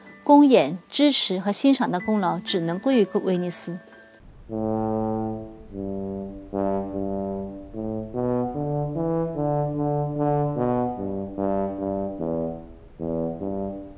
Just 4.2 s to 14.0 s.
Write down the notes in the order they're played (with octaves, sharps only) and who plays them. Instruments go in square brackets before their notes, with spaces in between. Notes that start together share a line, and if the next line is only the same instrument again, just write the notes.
[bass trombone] A2
G2
G2
G2
A2
B2
D3
E3
D3
D3
D3
B2
G2
G2
G2
E2
E2
G2